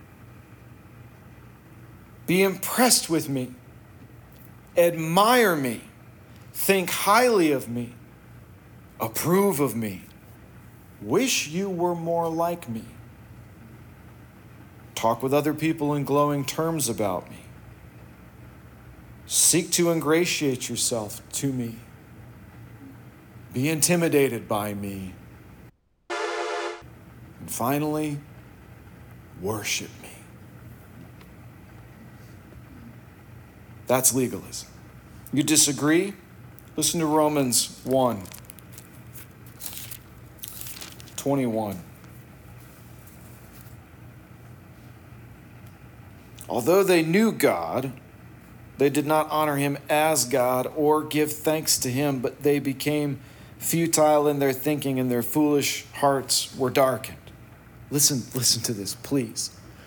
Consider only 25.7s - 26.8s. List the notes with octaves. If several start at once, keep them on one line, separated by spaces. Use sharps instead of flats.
F4 G#4 A4 B4 D5 F5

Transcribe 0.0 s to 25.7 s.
Be impressed with me. Admire me. Think highly of me. Approve of me Wish you were more like me. Talk with other people in glowing terms about me. Seek to ingratiate yourself to me. Be intimidated by me.